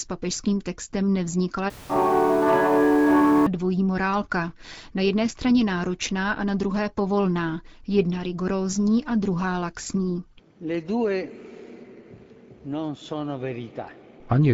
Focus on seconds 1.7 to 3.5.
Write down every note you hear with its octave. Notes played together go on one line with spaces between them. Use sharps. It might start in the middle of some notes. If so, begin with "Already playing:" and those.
D3 F#3 A3 G4
F#4
E4
D4
D3 F#3 A3 E4
D3 F#3 A3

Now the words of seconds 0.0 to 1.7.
papežským textem nevznikla